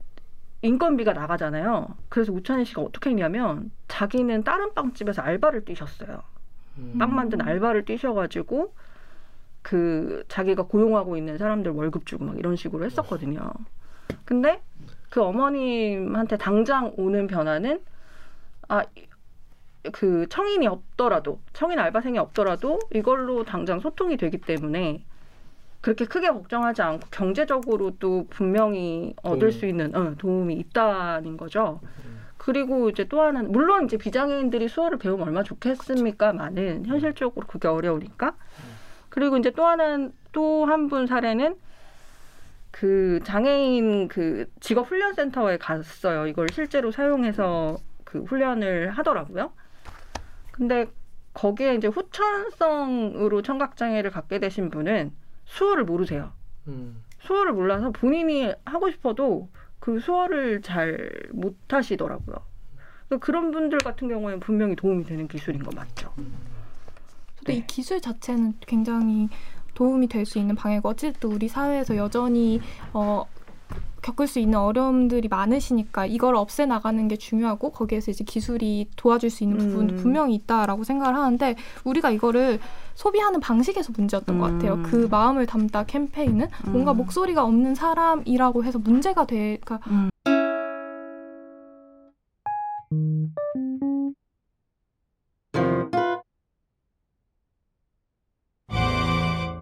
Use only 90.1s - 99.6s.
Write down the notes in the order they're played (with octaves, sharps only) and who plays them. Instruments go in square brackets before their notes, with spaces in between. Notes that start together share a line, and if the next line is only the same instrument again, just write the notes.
[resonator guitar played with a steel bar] C#4 E4
[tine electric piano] G#5
D#3
D5
C4
C#4
[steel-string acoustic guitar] E2 C3 D#3 F3
F4 B4
[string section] A1 E2 E3 C5 F#5 D6